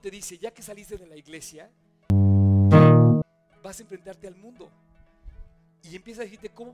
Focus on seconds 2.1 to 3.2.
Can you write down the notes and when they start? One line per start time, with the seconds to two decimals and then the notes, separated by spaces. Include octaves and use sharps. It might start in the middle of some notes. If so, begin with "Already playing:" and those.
Already playing: G2
2.72 A#2 D#3